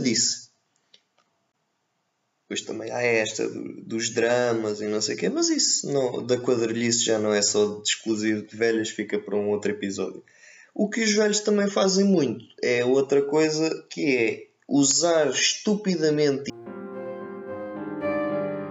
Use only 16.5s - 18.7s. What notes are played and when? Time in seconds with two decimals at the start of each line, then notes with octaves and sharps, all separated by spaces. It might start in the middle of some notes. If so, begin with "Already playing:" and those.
Already playing: A#2
16.66 G3 C4
16.94 A#2 C5
17.21 G3 C4
17.48 G#2 C5
17.75 D#3 G3 D4 G#4
18.02 G#2 D5
18.29 D#3 G3 D4 G#4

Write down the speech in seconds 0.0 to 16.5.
disse. Depois também há esta do, dos dramas e não sei o quê, mas isso não, da quadrilhice já não é só de exclusivo de velhas, fica para um outro episódio. O que os velhos também fazem muito é outra coisa que é usar estupidamente